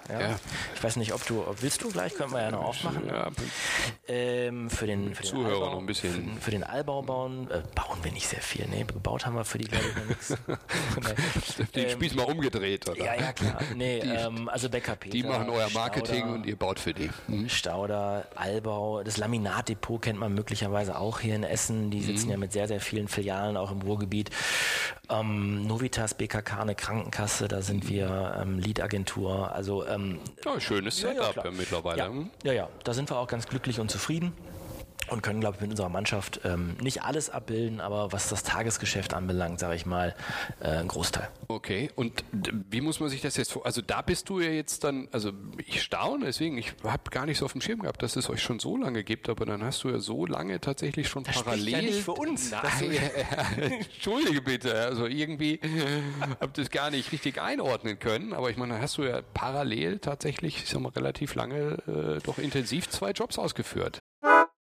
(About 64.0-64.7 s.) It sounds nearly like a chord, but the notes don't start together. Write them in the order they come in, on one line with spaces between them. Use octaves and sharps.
D4 G#4 B4 E4